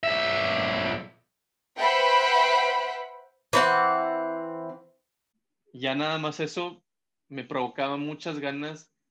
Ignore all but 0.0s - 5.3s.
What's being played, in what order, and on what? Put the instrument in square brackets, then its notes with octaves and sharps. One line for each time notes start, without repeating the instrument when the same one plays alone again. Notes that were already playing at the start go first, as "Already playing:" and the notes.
[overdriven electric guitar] B1 E5
[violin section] B4 C5 E5 F#5 G5 B5
[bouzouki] E3 C4 F#5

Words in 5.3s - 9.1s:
ya nada más eso me provocaba muchas ganas